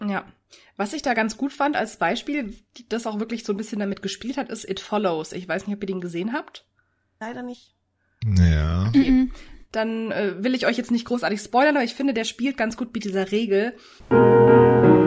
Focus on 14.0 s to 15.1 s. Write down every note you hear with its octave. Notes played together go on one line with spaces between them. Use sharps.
B2 G#3 A#4
A#4
B2 G#3 A#4
D#3 F#3